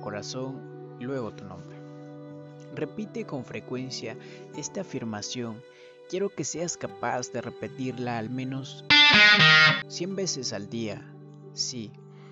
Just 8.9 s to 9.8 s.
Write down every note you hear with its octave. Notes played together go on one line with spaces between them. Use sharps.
D4
G#3
D#3